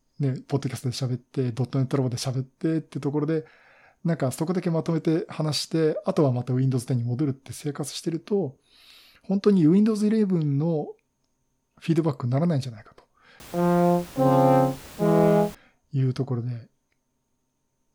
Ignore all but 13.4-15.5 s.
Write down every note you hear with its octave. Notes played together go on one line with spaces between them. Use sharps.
F3
C#3 F3 C4
E3 G#3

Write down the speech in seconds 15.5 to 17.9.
いうところで、